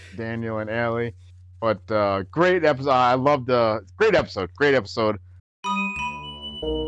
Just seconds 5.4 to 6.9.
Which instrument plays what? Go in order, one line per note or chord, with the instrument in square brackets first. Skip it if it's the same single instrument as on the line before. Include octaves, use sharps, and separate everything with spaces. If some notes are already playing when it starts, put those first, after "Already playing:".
[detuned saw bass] G3 [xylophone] B5 D#6 [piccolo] D#7
[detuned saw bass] D2 [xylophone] B5 E7
[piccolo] F#7
[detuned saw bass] B1 [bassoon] D#3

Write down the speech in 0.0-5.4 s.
daniel and Ali. But uh, great episode. I love the great episode. Great episode.